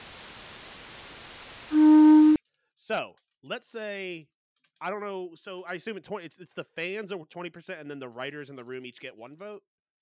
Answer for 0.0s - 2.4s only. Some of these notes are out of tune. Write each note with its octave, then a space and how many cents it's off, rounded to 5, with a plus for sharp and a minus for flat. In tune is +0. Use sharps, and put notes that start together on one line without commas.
D#4 -25